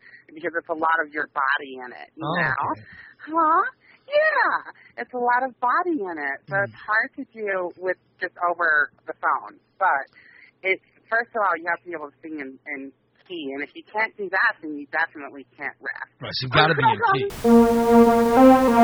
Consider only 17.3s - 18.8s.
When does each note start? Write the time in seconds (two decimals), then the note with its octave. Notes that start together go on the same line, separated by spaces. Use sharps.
17.44 A#3
17.75 A#3
18.06 A#3
18.25 A#3
18.37 C4
18.68 A#3